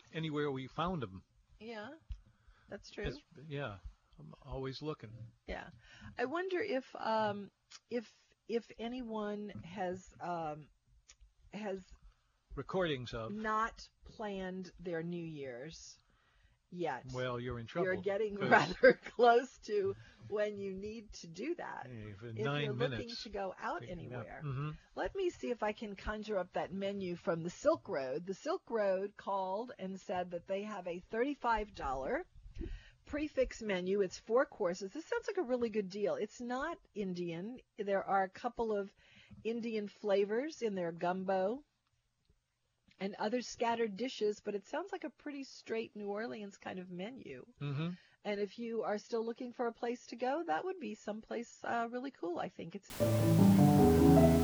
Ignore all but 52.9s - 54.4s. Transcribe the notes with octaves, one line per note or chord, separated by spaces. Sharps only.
A2 D5
E3
G2
D3
E2
C#3 E3
E2 E5